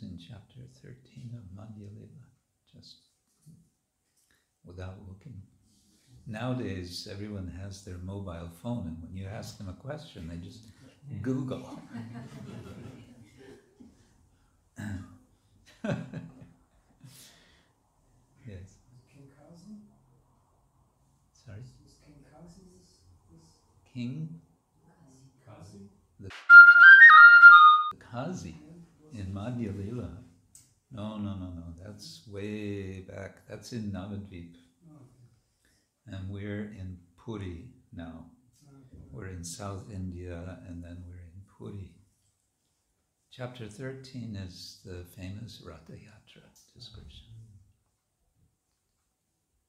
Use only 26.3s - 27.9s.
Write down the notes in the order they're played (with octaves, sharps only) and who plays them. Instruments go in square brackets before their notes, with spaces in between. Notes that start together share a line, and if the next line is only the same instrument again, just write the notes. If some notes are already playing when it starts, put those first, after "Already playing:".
[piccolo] F6
F6
F6
G6
A#6
D#6
F6
F6
D#6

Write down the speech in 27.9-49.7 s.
Kazi in Madhya Lila. No, no, no, no. That's way back. That's in Navadvip. Oh, And we're in Puri now. We're in South India and then we're in Puri. Chapter 13 is the famous Ratha Yatra description.